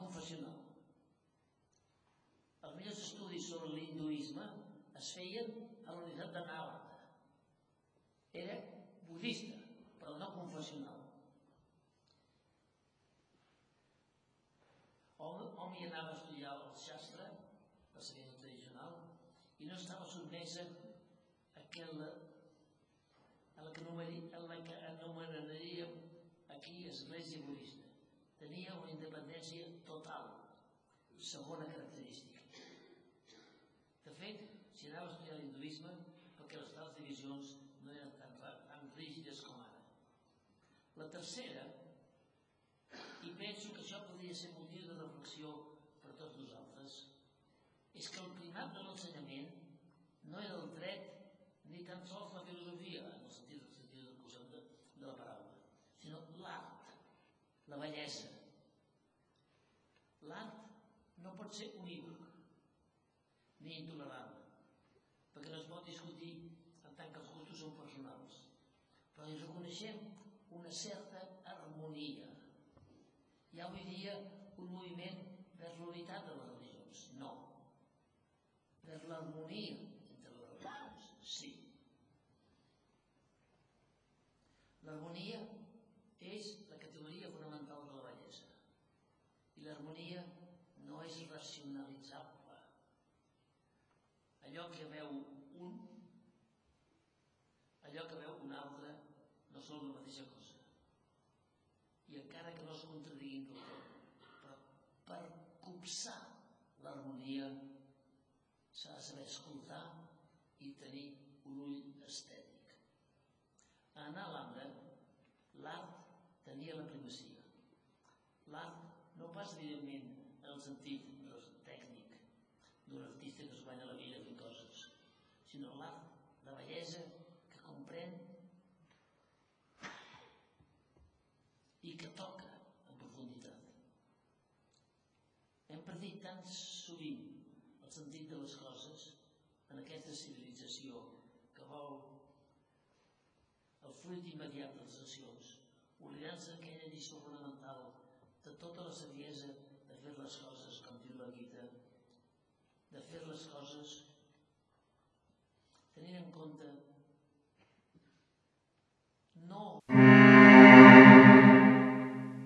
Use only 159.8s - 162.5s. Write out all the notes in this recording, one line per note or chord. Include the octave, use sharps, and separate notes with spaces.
C3 G#3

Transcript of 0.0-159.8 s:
confessional. Els millors estudis sobre l'hinduisme es feien a la Universitat de Nalanda. Era budista, però no confessional. Hom, hom hi anava a estudiar el xastre, la saviesa tradicional, i no estava sotmesa a aquella a la que, anomeni- a la que anomenaríem aquí església budista. Tenia una independència total, segona característica. De fet, s'hi anava a estudiar l'hinduisme perquè les tals divisions no eren tan, tan rígides com ara. La tercera, i penso que això podria ser motiu de reflexió per tots nosaltres, és que el primat de l'ensenyament no era el dret ni tan sols la filosofia, en el sentit, el sentit del de, de la paraula, sinó l'art, la bellesa. L'art no pot ser unívoc ni intolerant, perquè no es pot discutir en tant que els gustos són personals, però hi reconeixem una certa harmonia. Hi ha avui dia un moviment vers l'unitat de les religions? No. Vers l'harmonia entre les religions? Sí. L'harmonia és la categoria fonamental de la bellesa. I l'harmonia no és racionalitzable. Allò que veu un, allò que veu un altre, no són la mateixa cosa. I encara que no es contradiguin tot, però per copsar l'harmonia s'ha de saber escoltar i tenir un ull estètic. A anar a l'Ambra, l'art tenia la primacia. L'art no pas, evidentment, en el sentit doncs, tècnic d'un artista que es guanya la vida fent coses, sinó l'art, la bellesa que comprèn i que toca en profunditat. Hem perdit tan sovint el sentit de les coses en aquesta civilització que vol el fruit immediat de les accions, oblidant-se d'aquella lliçó fonamental de tota la saviesa de fer les coses, com diu la Gita, de fer les coses tenint en compte no